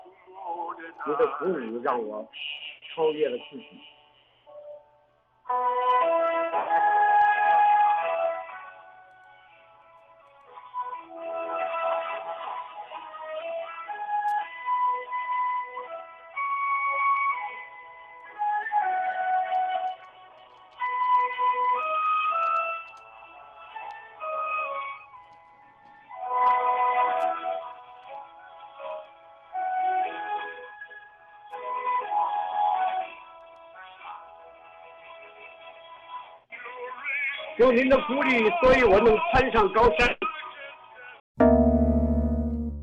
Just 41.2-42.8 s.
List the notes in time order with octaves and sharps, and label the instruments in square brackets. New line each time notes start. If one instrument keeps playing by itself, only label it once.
[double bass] D2 [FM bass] A#3 [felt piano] B3 [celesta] D#5 E5